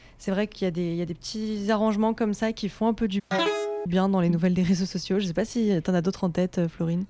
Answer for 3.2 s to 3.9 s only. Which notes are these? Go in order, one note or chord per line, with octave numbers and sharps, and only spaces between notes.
F#3
E4
G#4